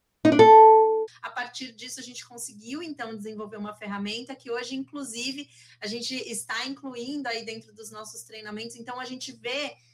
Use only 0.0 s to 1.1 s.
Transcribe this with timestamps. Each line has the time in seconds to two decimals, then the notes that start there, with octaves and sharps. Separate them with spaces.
0.25 D#4
0.32 D4
0.39 A4